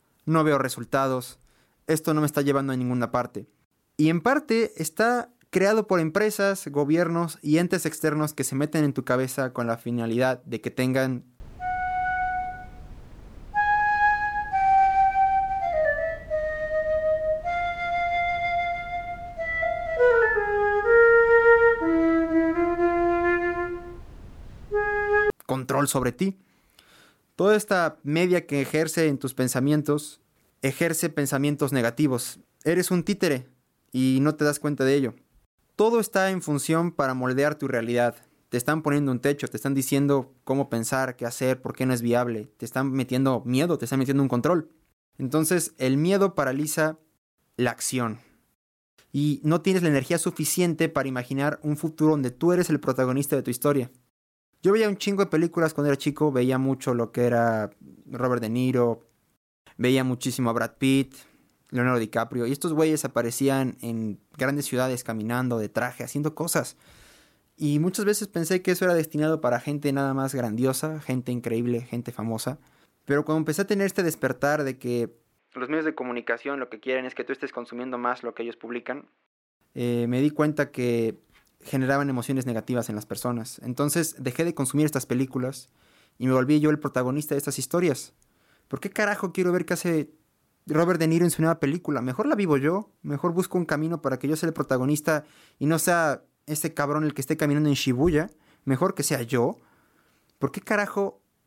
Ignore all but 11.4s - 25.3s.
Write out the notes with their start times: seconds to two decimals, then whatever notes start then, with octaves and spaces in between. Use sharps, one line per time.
11.60 F#5
13.54 G#5
14.52 G5
15.49 G5
15.61 F5
15.73 D#5
15.85 D5
15.98 E5
16.30 D#5
17.44 F5
19.37 E5
19.62 F5
19.87 E5
19.98 B4
20.11 A#4
20.22 A4
20.35 G#4
20.84 A#4
21.81 E4
22.29 E4
22.54 F4
22.78 F4
24.71 G#4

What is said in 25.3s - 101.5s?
control sobre ti. Toda esta media que ejerce en tus pensamientos ejerce pensamientos negativos. Eres un títere y no te das cuenta de ello. Todo está en función para moldear tu realidad. Te están poniendo un techo, te están diciendo cómo pensar, qué hacer, por qué no es viable. Te están metiendo miedo, te están metiendo un control. Entonces el miedo paraliza la acción. Y no tienes la energía suficiente para imaginar un futuro donde tú eres el protagonista de tu historia. Yo veía un chingo de películas cuando era chico, veía mucho lo que era Robert De Niro, veía muchísimo a Brad Pitt, Leonardo DiCaprio, y estos güeyes aparecían en grandes ciudades caminando de traje, haciendo cosas. Y muchas veces pensé que eso era destinado para gente nada más grandiosa, gente increíble, gente famosa. Pero cuando empecé a tener este despertar de que los medios de comunicación lo que quieren es que tú estés consumiendo más lo que ellos publican, eh, me di cuenta que generaban emociones negativas en las personas. Entonces dejé de consumir estas películas y me volví yo el protagonista de estas historias. ¿Por qué carajo quiero ver qué hace Robert De Niro en su nueva película? Mejor la vivo yo, mejor busco un camino para que yo sea el protagonista y no sea ese cabrón el que esté caminando en Shibuya, mejor que sea yo. ¿Por qué carajo